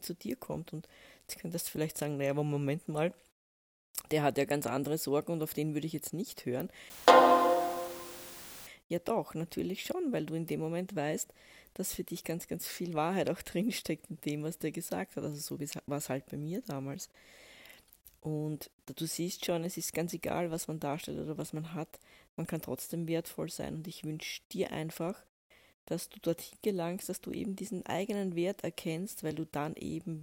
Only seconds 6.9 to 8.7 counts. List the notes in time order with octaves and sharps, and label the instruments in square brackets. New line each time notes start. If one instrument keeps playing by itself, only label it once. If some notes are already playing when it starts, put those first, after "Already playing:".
[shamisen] F3 C4 D#4